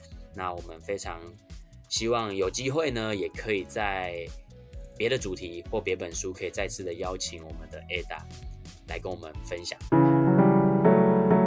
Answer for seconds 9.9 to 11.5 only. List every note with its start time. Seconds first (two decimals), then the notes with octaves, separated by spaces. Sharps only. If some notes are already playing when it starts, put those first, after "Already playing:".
9.92 C#3 E3
10.27 F#3
10.38 E3 G3
10.84 F#3 A3
11.31 F#3 A3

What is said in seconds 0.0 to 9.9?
那我们非常希望有机会呢，也可以在 别的主题或别本书，可以再次的邀请我们的 Ada 来跟我们分享。